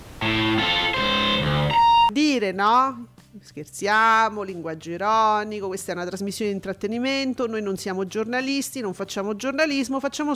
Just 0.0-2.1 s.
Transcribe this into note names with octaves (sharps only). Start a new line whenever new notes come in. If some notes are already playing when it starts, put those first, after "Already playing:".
A2
F4 A4
C#2 C5
D2
A#5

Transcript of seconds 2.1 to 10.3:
dire, no? Scherziamo, linguaggio ironico, questa è una trasmissione di intrattenimento, noi non siamo giornalisti, non facciamo giornalismo, facciamo